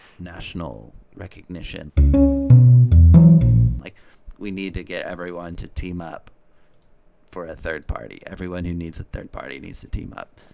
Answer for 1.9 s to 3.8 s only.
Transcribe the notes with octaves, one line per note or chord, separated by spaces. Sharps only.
C#2
C#4
B2
E2
E3 F#3
A#1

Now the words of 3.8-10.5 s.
Like, we need to get everyone to team up for a third party. Everyone who needs a third party needs to team up.